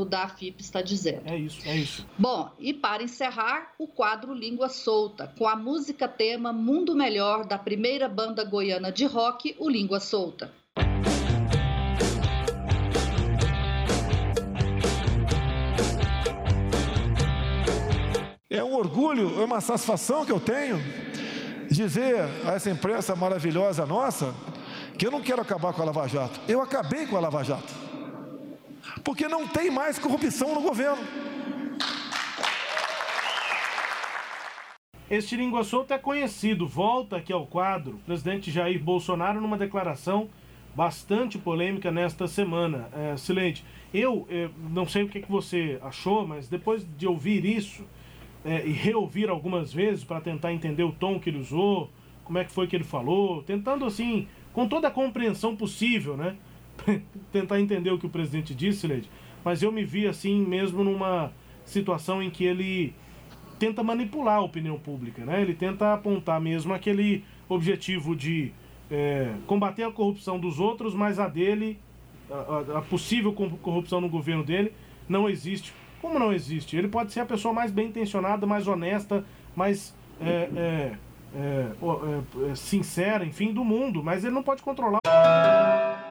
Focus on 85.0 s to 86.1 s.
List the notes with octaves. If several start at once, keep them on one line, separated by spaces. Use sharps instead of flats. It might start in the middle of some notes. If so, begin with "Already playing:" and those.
E3 E5
C#4
G3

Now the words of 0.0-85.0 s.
da AFIP está dizendo. É isso, é isso. Bom, e para encerrar, o quadro Língua Solta, com a música tema Mundo Melhor da primeira banda goiana de rock, o Língua Solta. É um orgulho, é uma satisfação que eu tenho dizer a essa imprensa maravilhosa nossa que eu não quero acabar com a Lava Jato. Eu acabei com a Lava Jato. Porque não tem mais corrupção no governo. Este língua solta é conhecido. Volta aqui ao quadro. O presidente Jair Bolsonaro numa declaração bastante polêmica nesta semana. É, Silente, eu, eu não sei o que, que você achou, mas depois de ouvir isso, é, e reouvir algumas vezes para tentar entender o tom que ele usou, como é que foi que ele falou, tentando assim, com toda a compreensão possível, né? tentar entender o que o presidente disse, Leide. Mas eu me vi assim mesmo numa situação em que ele tenta manipular a opinião pública, né? Ele tenta apontar mesmo aquele objetivo de é, combater a corrupção dos outros, mas a dele, a, a possível corrupção no governo dele, não existe como não existe? Ele pode ser a pessoa mais bem intencionada, mais honesta, mais é, é, é, é, sincera, enfim, do mundo, mas ele não pode controlar